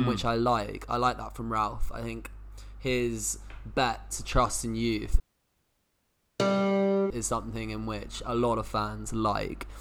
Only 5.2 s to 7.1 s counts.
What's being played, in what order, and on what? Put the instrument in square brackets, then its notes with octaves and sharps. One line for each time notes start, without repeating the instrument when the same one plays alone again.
[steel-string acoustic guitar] G3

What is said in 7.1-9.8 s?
is something in which a lot of fans like